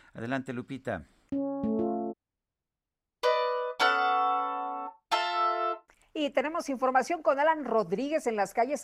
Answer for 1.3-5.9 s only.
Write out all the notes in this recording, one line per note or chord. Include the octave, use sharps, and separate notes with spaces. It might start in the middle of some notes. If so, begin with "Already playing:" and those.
C#4
A3
F4
B4 D5 D#5
B3 C#4 A4 F#5
F4 A4 E5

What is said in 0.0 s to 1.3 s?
Adelante, Lupita.